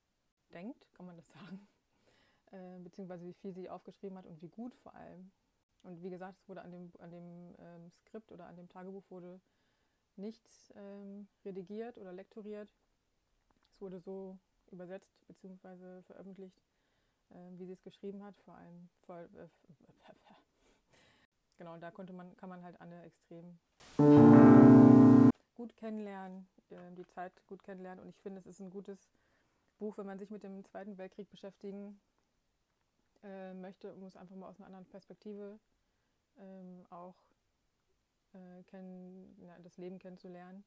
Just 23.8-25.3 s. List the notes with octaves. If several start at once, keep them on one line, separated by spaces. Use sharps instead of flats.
D3
A#2
C3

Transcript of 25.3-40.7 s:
gut kennenlernen, äh, die Zeit gut kennenlernen. Und ich finde, es ist ein gutes Buch, wenn man sich mit dem Zweiten Weltkrieg beschäftigen äh, möchte, um es einfach mal aus einer anderen Perspektive ähm, auch äh, kennen, ja, das Leben kennenzulernen